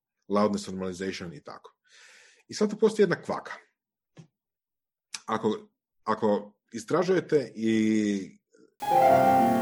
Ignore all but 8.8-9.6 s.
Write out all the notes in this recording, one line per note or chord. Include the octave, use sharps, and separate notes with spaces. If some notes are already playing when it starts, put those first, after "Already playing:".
G#5
F3 G5
E5
F5
C2
F5
C2 G5
A#2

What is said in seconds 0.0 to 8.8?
Loudness normalization i tako. I sad tu postoji jedna kvaka. Ako, ako istražujete i